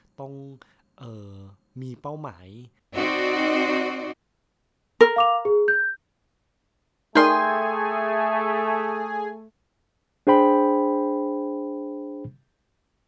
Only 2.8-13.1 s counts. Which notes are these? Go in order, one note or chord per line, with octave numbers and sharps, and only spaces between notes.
C4 D#4 F#4 D5
A#4
F5 D6 F7
G#4
G6
A3 D#4 G#4 A#4 D5 G5 G#5 C6
D4 G#4 C5 G5 B5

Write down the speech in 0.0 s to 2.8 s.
ต้องเออมีเป้าหมาย